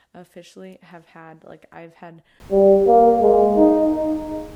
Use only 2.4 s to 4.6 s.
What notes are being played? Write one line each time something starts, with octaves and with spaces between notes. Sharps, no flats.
G3
A#3
G#3
D#4